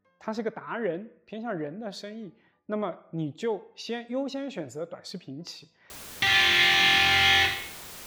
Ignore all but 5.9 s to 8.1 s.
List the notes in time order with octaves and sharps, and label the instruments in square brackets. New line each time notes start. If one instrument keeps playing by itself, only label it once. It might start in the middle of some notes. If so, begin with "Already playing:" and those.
[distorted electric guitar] F4 G4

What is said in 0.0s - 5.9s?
他是个达人，偏向人的生意。那么你就先优先选择短视频起，